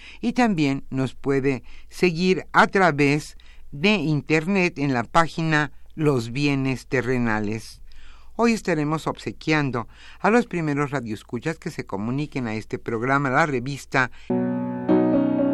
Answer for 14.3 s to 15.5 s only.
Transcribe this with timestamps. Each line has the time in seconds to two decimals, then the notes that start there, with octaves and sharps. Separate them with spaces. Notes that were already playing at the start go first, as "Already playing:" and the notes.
Already playing: B2 F#3
14.88 B2 F#3 D#4
15.13 C#4
15.38 C#4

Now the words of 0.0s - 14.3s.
y también nos puede seguir a través de internet en la página Los bienes terrenales. Hoy estaremos obsequiando a los primeros radioescuchas que se comuniquen a este programa, la revista